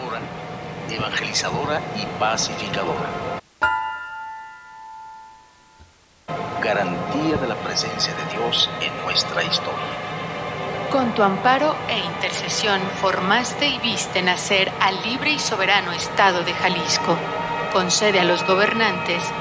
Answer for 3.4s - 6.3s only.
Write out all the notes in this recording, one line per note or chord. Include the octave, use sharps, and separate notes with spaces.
A5 B5 F6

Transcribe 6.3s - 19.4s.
garantía de la presencia de Dios en nuestra historia. Con tu amparo e intercesión formaste y viste nacer al libre y soberano Estado de Jalisco. Concede a los gobernantes,